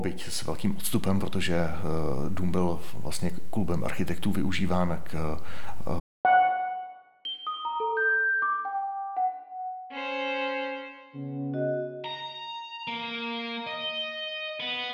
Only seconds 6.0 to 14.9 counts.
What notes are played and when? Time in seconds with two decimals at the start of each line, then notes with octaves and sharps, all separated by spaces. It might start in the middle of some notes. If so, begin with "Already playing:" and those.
6.25 F#5
7.25 G7
7.47 D#6
7.65 A#5
7.80 A4
7.97 G6
8.42 D6
8.65 G5
9.17 F#5
9.91 C#4 C5
11.14 C#3 B3 C#4
11.54 F#4 D#5
12.04 A#5
12.87 A#3
13.67 D#5
14.60 B3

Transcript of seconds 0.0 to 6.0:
byť s velkým odstupem, protože dům byl vlastně klubem architektů využíván k,